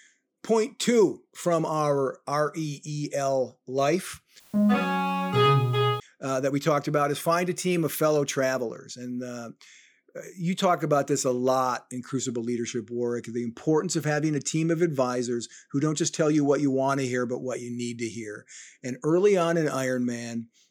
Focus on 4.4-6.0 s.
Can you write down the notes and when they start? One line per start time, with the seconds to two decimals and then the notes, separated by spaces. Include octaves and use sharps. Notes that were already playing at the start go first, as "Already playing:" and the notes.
4.54 G#3
4.69 B3
4.73 F#3 C#4
5.33 B2 G#4
5.45 C#3
5.56 B2
5.73 G#4